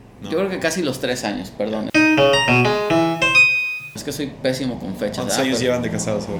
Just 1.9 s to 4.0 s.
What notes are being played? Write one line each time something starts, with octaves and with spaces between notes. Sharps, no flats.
D#4
C#3
A#5
B2
G#3
E3
C5
D#6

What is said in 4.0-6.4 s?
Es que soy pésimo con fechas. ¿Cuántos ah, años pero- llevan de casados?